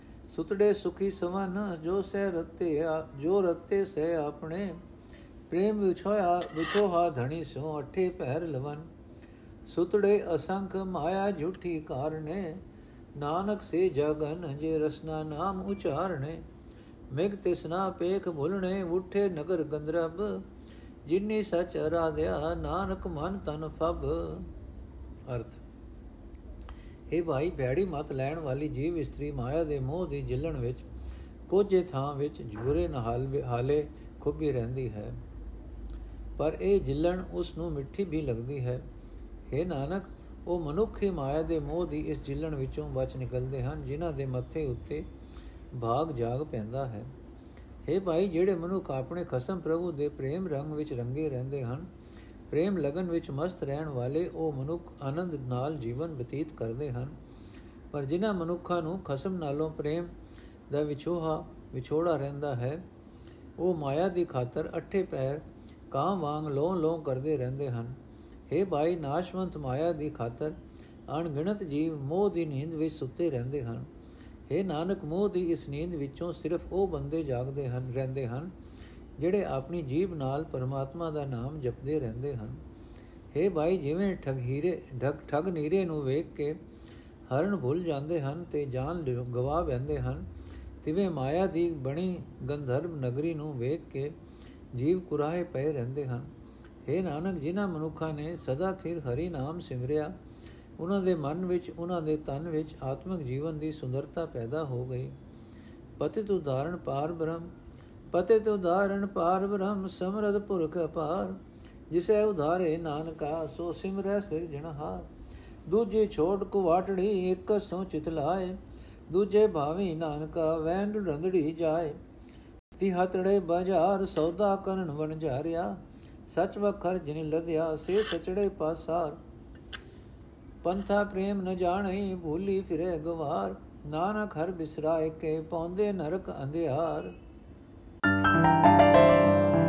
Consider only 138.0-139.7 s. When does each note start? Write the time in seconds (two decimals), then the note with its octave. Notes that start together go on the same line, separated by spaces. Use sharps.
138.04 G2 F6 A6
138.24 E6 G6
138.34 E3
138.44 G5 A#5
138.64 G2 F5 A5
138.79 D5 F5
138.94 E3 C5 E5
139.09 D5
139.24 G2
139.53 E3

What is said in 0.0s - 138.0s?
ਸੁਤੜੇ ਸੁਖੀ ਸਵਨ ਜੋ ਸਹਿ ਰਤੇ ਜੋ ਰਤੇ ਸਹਿ ਆਪਣੇ। ਪ੍ਰੇਮ ਵਿਛੋਇਆ, ਵਿਛੋਹਾ ਧਣੀ ਸੋ ਅਠੇ ਪਹਿਰ ਲਵਨ। ਸੁਤੜੇ ਅਸੰਖ ਮਾਇਆ ਝੂਠੀ ਕਾਰਨੇ ਨਾਨਕ ਸੇ ਜਗਨ ਜੇ ਰਸਨਾ ਨਾਮ ਉਚਾਰਣੇ ਮਿਗ ਤਿਸਨਾ ਪੇਖ ਭੁਲਣੇ, ਉਠੇ ਨਗਰ ਗੰਦਰਬ, ਜਿਨੀ ਸਚ ਅਰਾਧਿਆ ਨਾਨਕ ਮਨ ਤਨ ਫਬ। ਅਰਥ ਇਹ ਭਾਈ, ਭੈੜੀ ਮਤ ਲੈਣ ਵਾਲੀ ਜੀਵ ਇਸਤਰੀ ਮਾਇਆ ਦੇ ਮੋਹ ਦੀ ਜਿਲਣ ਵਿੱਚ ਕੋਝੇ ਥਾਂ ਵਿੱਚ ਜੁਰੇ ਨਹਾਲ ਹਾਲੇ ਖੁੱਬੀ ਰਹਿੰਦੀ ਹੈ। ਪਰ ਇਹ ਜਿਲਣ ਉਸ ਨੂੰ ਮਿੱਠੀ ਵੀ ਲੱਗਦੀ ਹੈ। हे ਨਾਨਕ ਉਹ ਮਨੁੱਖ ਹੀ ਮਾਇਆ ਦੇ ਮੋਹ ਦੀ ਇਸ ਜਿਲਣ ਵਿੱਚੋਂ ਬਚ ਨਿਕਲਦੇ ਹਨ, ਜਿਨ੍ਹਾਂ ਦੇ ਮੱਥੇ ਉੱਤੇ ਭਾਗ ਜਾਗ ਪੈਂਦਾ ਹੈ। हे ਭਾਈ, ਜਿਹੜੇ ਮਨੁੱਖ ਆਪਣੇ ਖਸਮ ਪ੍ਰਭੂ ਦੇ ਪ੍ਰੇਮ ਰੰਗ ਵਿੱਚ ਰੰਗੇ ਰਹਿੰਦੇ ਹਨ, ਪ੍ਰੇਮ ਲਗਨ ਵਿੱਚ ਮਸਤ ਰਹਿਣ ਵਾਲੇ ਉਹ ਮਨੁੱਖ ਆਨੰਦ ਨਾਲ ਜੀਵਨ ਬਤੀਤ ਕਰਦੇ ਹਨ। ਪਰ ਜਿਨ੍ਹਾਂ ਮਨੁੱਖਾਂ ਨੂੰ ਖਸਮ ਨਾਲੋਂ ਪ੍ਰੇਮ ਦਾ ਵਿਛੋਹਾ, ਵਿਛੋੜਾ ਰਹਿੰਦਾ ਹੈ, ਉਹ ਮਾਇਆ ਦੀ ਖਾਤਰ ਅੱਠੇ ਪੈਰ ਕਾਂ ਵਾਂਗ ਲੋਂ ਲੋਂ ਕਰਦੇ ਰਹਿੰਦੇ ਹਨ। हे ਭਾਈ ਨਾਸ਼ਵੰਤ ਮਾਇਆ ਦੀ ਖਾਤਰ ਅਣਗਿਣਤ ਜੀਵ ਮੋਹ ਦੀ ਨੀਂਦ ਵਿੱਚ ਸੁੱਤੇ ਰਹਿੰਦੇ ਹਨ हे ਨਾਨਕ ਮੋਹ ਦੀ ਇਸ ਨੀਂਦ ਵਿੱਚੋਂ ਸਿਰਫ ਉਹ ਬੰਦੇ ਜਾਗਦੇ ਹਨ ਰਹਿੰਦੇ ਹਨ ਜਿਹੜੇ ਆਪਣੀ ਜੀਬ ਨਾਲ ਪਰਮਾਤਮਾ ਦਾ ਨਾਮ ਜਪਦੇ ਰਹਿੰਦੇ ਹਨ हे ਭਾਈ ਜਿਵੇਂ ਠਗ ਹੀਰੇ ਠਗ ਠਗ ਨੀਰੇ ਨੂੰ ਵੇਖ ਕੇ ਹਰਨ ਭੁੱਲ ਜਾਂਦੇ ਹਨ ਤੇ ਜਾਨ ਗਵਾ ਬੈੰਦੇ ਹਨ ਤਿਵੇਂ ਮਾਇਆ ਦੀ ਬਣੀ ਗੰਧਰਵ ਨਗਰੀ ਨੂੰ ਵੇਖ ਕੇ ਜੀਵ ਕੁਰਾਹੇ ਪਏ ਰਹਿੰਦੇ ਹਨ हे ਨਾਨਕ, ਜਿਨ੍ਹਾਂ ਮਨੁੱਖਾਂ ਨੇ ਸਦਾ ਥਿਰ ਹਰੀ ਨਾਮ ਸਿਮਰਿਆ, ਉਹਨਾਂ ਦੇ ਮਨ ਵਿੱਚ, ਉਹਨਾਂ ਦੇ ਤਨ ਵਿੱਚ ਆਤਮਿਕ ਜੀਵਨ ਦੀ ਸੁੰਦਰਤਾ ਪੈਦਾ ਹੋ ਗਈ। ਪਤਿਤ ਉਦਾਹਰਣ ਪਾਰ ਬ੍ਰਹਮ, ਪਤਿਤ ਉਦਾਹਰਣ ਪਾਰ ਬ੍ਰਹਮ ਸਮਰਦ ਪੁਰਖ ਅਪਾਰ। ਜਿਸੇ ਉਧਾਰੇ ਨਾਨਕਾ, ਸੋ ਸਿਮਰੈ ਸਿਰਜਣਹਾਰ ਦੂਜੇ ਛੋੜ ਕੁਵਾਟੜੀ, ਇੱਕ ਸੋ ਚਿਤ ਲਾਏ। ਦੂਜੇ ਭਾਵੇਂ ਨਾਨਕਾ, ਵੈਂਡ ਰੰਧੜੀ ਜਾਏ। ਤੀ ਹਤੜੇ ਬਾਜ਼ਾਰ, ਸੌਦਾ ਕਰਨ ਵਣ ਜਾਰਿਆ ਸਚ ਵਖਰ ਜਿਨ ਲਧਿਆ ਸੇ ਸਚੜੇ ਪਾਸਾਰ। ਪੰਥਾ ਪ੍ਰੇਮ ਨ ਜਾਣਈ, ਭੂਲੀ ਫਿਰੇ ਗਵਾਰ। ਨਾਨਕ ਹਰ ਬਿਸਰਾਏ, ਕੇ ਪੌਂਦੇ ਨਰਕ ਅੰਧਿਆਰ।